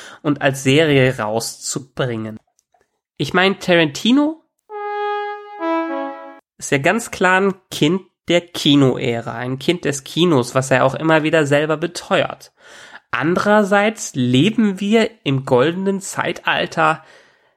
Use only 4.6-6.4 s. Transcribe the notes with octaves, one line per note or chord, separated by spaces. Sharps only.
G#4
E4
C#4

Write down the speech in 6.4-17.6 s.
ist ja ganz klar ein Kind der Kinoära, ein Kind des Kinos, was er auch immer wieder selber beteuert. Andererseits leben wir im goldenen Zeitalter